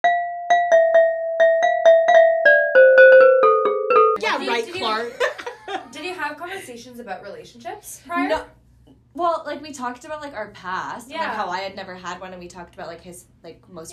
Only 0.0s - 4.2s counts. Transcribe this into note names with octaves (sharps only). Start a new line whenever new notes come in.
F5
F5
E5
E5
E5
F5
E5
F5
E5
D5
C5
C5
C5
B4
A4
G#4
B4
A4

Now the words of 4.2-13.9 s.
yeah, right, Did you- Clark. Did you have conversations about relationships prior? No. Well, like we talked about like our past, and, Yeah. like how I had never had one, and we talked about like his like most